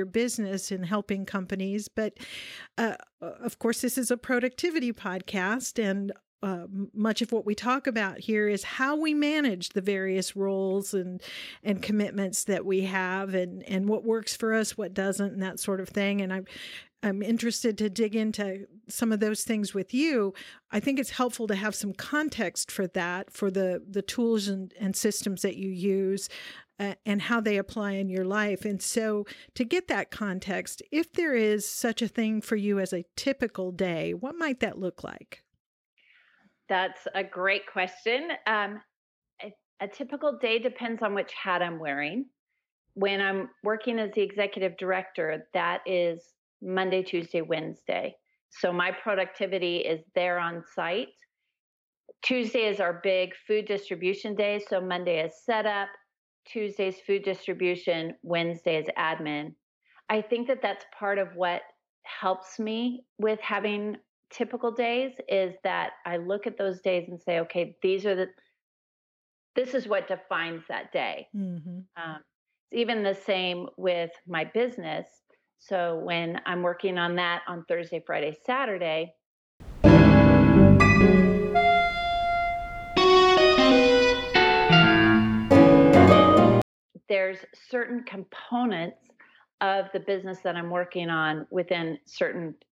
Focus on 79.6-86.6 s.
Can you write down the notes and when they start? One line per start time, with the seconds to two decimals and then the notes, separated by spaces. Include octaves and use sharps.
79.84 F1 D2 G#2 D#3 E3 D4
80.56 G1 G3
80.80 G#1 D6 B6 D#7
81.01 F#3 G#3
81.56 F5
82.98 F#4
83.38 D#5
83.58 C4
83.71 B4
84.35 F#4 A4
84.70 E3 F5
84.83 A2
85.51 D3 E3 G#3 B3 C#4
85.93 F#2 B2 A#3 F4 F#4
86.07 D#4 G#4 C5 D5 D#5
86.37 A#2 G3 F4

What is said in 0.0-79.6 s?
business and helping companies. But uh, of course, this is a productivity podcast, and uh, much of what we talk about here is how we manage the various roles and and commitments that we have and and what works for us what doesn't and that sort of thing. And I'm I'm interested to dig into some of those things with you. I think it's helpful to have some context for that for the the tools and, and systems that you use uh, and how they apply in your life. And so to get that context if there is such a thing for you as a typical day what might that look like that's a great question. Um, a, a typical day depends on which hat I'm wearing. When I'm working as the executive director, that is Monday, Tuesday, Wednesday. So my productivity is there on site. Tuesday is our big food distribution day. So Monday is setup, Tuesday's food distribution, Wednesday is admin. I think that that's part of what helps me with having typical days is that I look at those days and say, okay, these are the, this is what defines that day. Mm-hmm. Um, it's even the same with my business. So when I'm working on that on Thursday, Friday, Saturday,